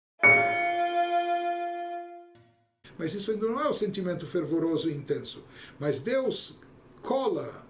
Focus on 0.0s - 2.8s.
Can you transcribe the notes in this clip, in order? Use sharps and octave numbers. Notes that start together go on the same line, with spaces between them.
F4 C#7